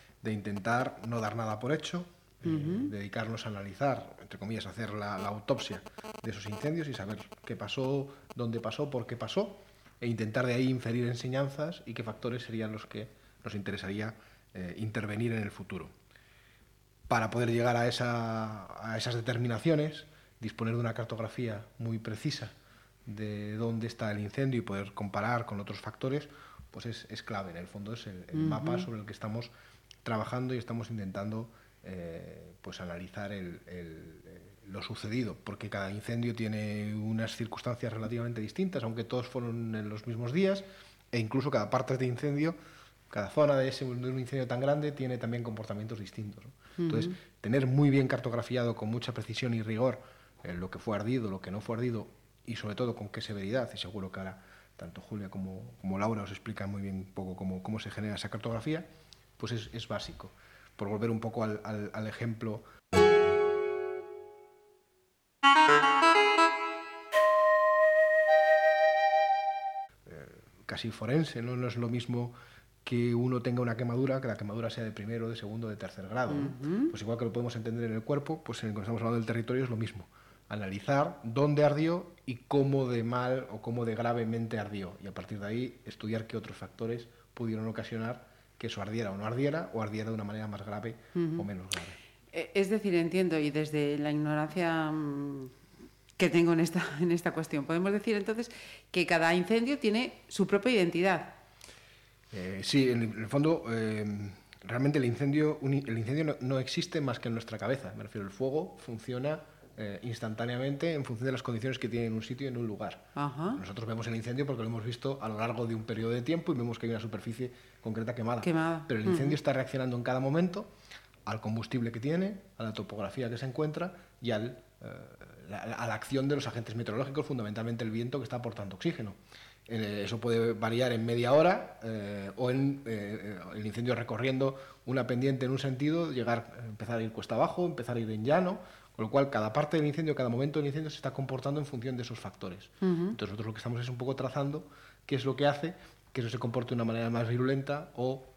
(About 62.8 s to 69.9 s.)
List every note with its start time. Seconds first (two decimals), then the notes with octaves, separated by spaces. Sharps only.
62.93 F#4 G#4 C5 C#5 E5
65.43 C#4
65.55 D#4
65.68 D3
65.82 C#4
66.02 E4
66.15 G#4
66.38 E4
67.13 D#5 C6
68.27 G5